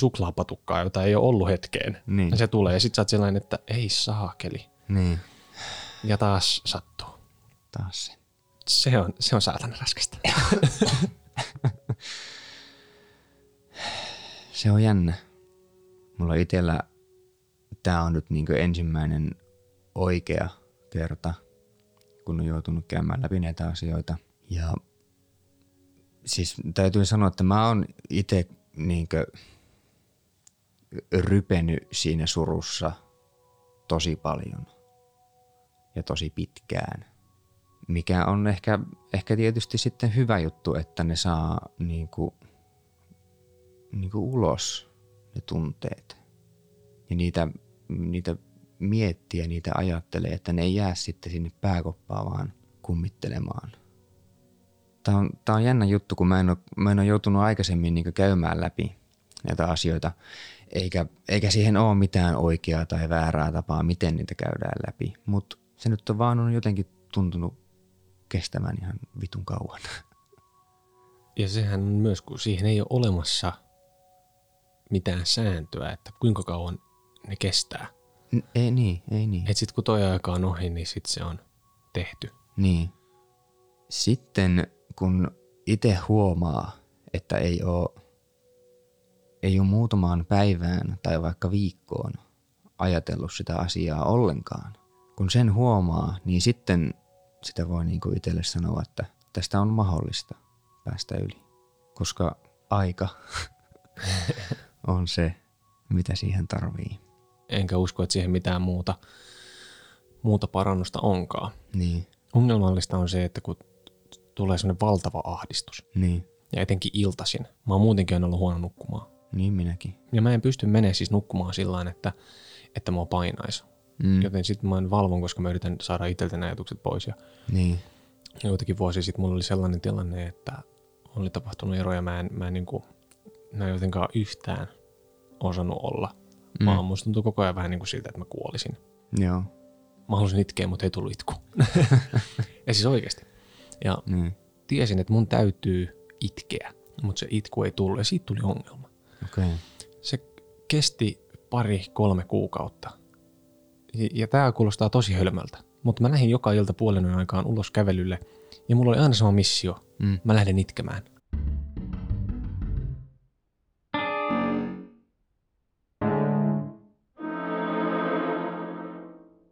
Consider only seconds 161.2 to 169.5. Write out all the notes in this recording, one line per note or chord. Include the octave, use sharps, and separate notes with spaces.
D2
A3
F#3
F#2
G2
B3
F#2
F1
C3
D4 G#4
F#1
A2 D3 G#3 A3
E3 F3 A3 C4 C#4 D#4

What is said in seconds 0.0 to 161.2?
suklaapatukkaa, jota ei ole ollut hetkeen. Niin. Ja se tulee ja sit sä oot sellainen, että ei saakeli. Niin. Ja taas sattuu. Taas se. Se on, se on saatana raskasta. Se on jännä. Mulla itsellä tämä on nyt niinku ensimmäinen oikea kerta, kun on joutunut käymään läpi näitä asioita. Ja siis täytyy sanoa, että mä oon itse niinku rypenyt siinä surussa tosi paljon ja tosi pitkään. Mikä on ehkä, ehkä tietysti sitten hyvä juttu, että ne saa niinku niin kuin ulos ne tunteet. Ja niitä, niitä miettiä, niitä ajattelee, että ne ei jää sitten sinne pääkoppaan vaan kummittelemaan. Tämä on, tämä on jännä juttu, kun mä en ole, mä en ole joutunut aikaisemmin niin käymään läpi näitä asioita, eikä, eikä siihen ole mitään oikeaa tai väärää tapaa, miten niitä käydään läpi. Mutta se nyt on vaan on jotenkin tuntunut kestämään ihan vitun kauan. Ja sehän myös, kun siihen ei ole olemassa mitään sääntöä, että kuinka kauan ne kestää. N- ei niin, ei niin. Et sit kun toi aika on ohi, niin sit se on tehty. Niin. Sitten kun itse huomaa, että ei ole, ei ole muutamaan päivään tai vaikka viikkoon ajatellut sitä asiaa ollenkaan, kun sen huomaa, niin sitten sitä voi niin kuin itselle sanoa, että tästä on mahdollista päästä yli. Koska aika on se, mitä siihen tarvii. Enkä usko, että siihen mitään muuta, muuta parannusta onkaan. Niin, Ongelmallista on se, että kun tulee semmoinen valtava ahdistus, niin, ja etenkin iltasin, mä oon muutenkin aina ollut huono nukkumaan. niin minäkin. Ja mä en pysty menemään siis nukkumaan sillä tavalla, että, että mua painaisi. Mm, Joten sitten mä en valvon, koska mä yritän saada itseltä ne ajatukset pois. Ja niin, joitakin vuosia sitten mulla oli sellainen tilanne, että oli tapahtunut ero ja mä en, mä en, niin kuin, mä en jotenkaan yhtään osannut olla. Mm. Vaan musta tuntui koko ajan vähän niin kuin siltä, että mä kuolisin. joo, Mä halusin itkeä, mutta ei tullut itku. ja siis oikeasti. Ja niin, tiesin, että mun täytyy itkeä, mutta se itku ei tullut ja siitä tuli ongelma. Okay. Se kesti pari, kolme kuukautta. Ja, tämä kuulostaa tosi hölmöltä, mutta mä lähdin joka ilta puolen yön aikaan ulos kävelylle ja mulla oli aina sama missio. Mm. Mä lähden itkemään.